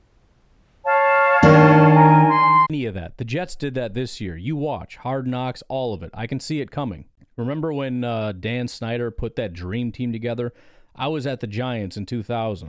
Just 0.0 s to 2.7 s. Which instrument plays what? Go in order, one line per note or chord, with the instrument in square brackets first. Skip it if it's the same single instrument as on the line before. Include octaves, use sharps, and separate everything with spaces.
[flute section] C#5 F5 A5
[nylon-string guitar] D#3 D4
[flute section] A#4 G#5
C6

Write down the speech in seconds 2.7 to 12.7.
Any of that. The Jets did that this year. You watch, hard knocks, all of it. I can see it coming. Remember when uh, Dan Snyder put that dream team together? I was at the Giants in 2000.